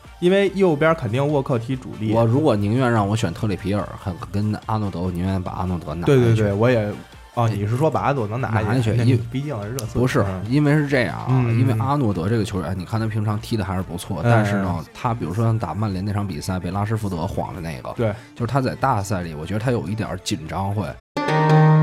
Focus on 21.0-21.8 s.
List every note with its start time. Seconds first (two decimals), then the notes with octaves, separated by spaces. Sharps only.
21.17 D4
21.28 D#3 D#4
21.49 D#3